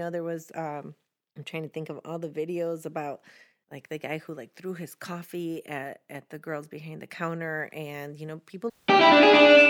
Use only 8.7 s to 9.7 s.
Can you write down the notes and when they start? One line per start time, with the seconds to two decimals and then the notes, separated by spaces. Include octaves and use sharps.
8.90 G4
9.01 E4
9.12 D4
9.23 G#4
9.34 D4